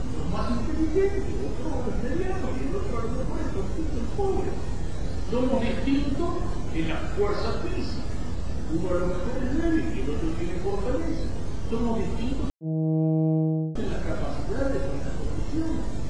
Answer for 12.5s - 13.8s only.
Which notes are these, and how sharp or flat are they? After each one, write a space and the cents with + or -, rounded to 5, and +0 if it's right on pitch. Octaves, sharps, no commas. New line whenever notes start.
D#3 +30